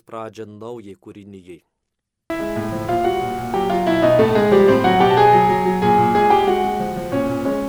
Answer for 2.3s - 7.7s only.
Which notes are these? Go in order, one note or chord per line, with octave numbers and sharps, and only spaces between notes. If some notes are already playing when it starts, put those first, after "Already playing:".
Already playing: E4 E5
G#3
A2
F3
A#2 F4 F5
G3 F#4 F#5
A#2
A#2
F#3 G4 G5
F#3 F4 F5
B2 E4 E5
B2 D#4 D#5
A2 A3 A4
G#3 G#4
F3 G3 G4
A2 C4 C5
F#3 F#4 F#5
B2 G4 G5
A5
B2 G#4 G#5
F#3
F#3
F#3
A#2 G#4 G#5
A#2
G#3 G#4 G#5
G#3 G4 G5
G#3 F#4 F#5
G#3
F3
F3
A#2 C#4 C#5
A#2
G#3 C#4 C#5